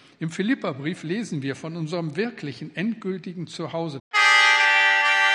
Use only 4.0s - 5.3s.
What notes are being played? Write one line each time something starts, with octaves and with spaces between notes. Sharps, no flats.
A#3 D4 G4 G#4
G4
G4